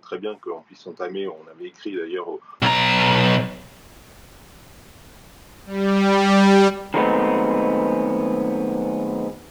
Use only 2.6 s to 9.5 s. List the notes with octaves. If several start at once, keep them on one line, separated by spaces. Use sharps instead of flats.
B1 A#5
G3
D#3 F#3 G#3 A3 B3 C4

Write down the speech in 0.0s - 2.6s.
très bien qu'on puisse entamer, on avait écrit d'ailleurs aux,